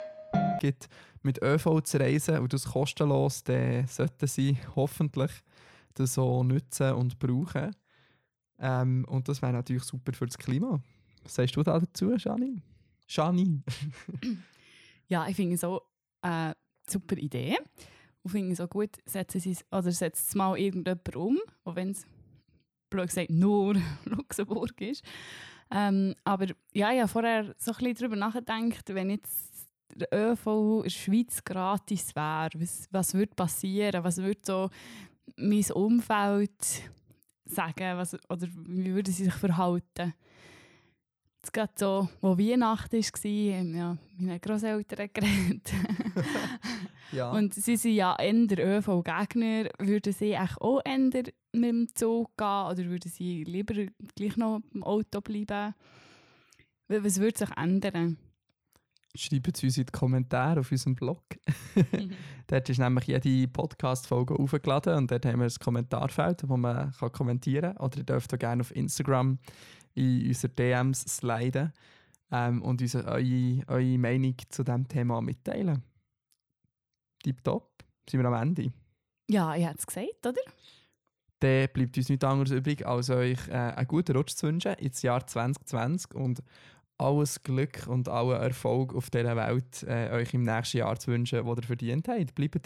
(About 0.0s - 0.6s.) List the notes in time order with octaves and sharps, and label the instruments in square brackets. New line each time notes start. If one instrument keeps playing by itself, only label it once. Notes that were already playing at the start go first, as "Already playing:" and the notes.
Already playing: [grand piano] D#5
[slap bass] D#3 G3 [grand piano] F5